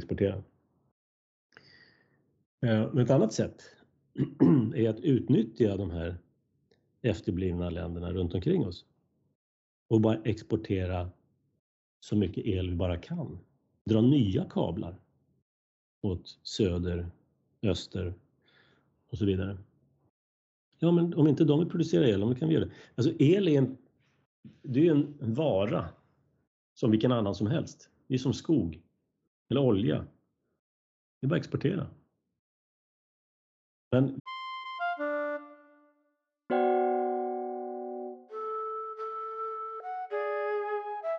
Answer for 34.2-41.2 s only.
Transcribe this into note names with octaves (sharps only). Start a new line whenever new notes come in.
C6
C6
F5
D4
B3 F#4 C5 D5 F#5 G5
A4
A4
F#5
G#4 D5
G#5
E5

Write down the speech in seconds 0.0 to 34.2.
exportera. Eh, men ett annat sätt är att utnyttja de här efterblivna länderna runt omkring oss och bara exportera så mycket el vi bara kan. Dra nya kablar åt söder, öster och så vidare. Ja, men om inte de vill producera el, då kan vi göra det. Alltså el är en, det är en vara som vilken annan som helst. Det är som skog eller olja. Det är bara att exportera. Men